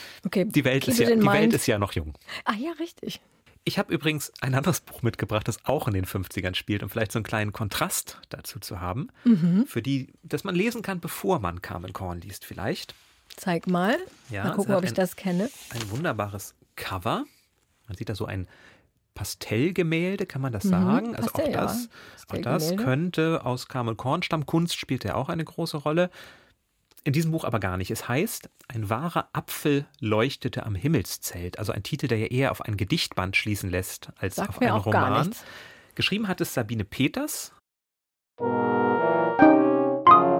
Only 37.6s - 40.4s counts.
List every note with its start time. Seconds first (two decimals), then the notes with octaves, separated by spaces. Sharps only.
38.41 G#2 B2 A#4
38.98 A#2 E3 F#3
39.39 C3 C#4 D#4 G4 G5
40.07 F#2 C#3 F3 F4 C6 D#6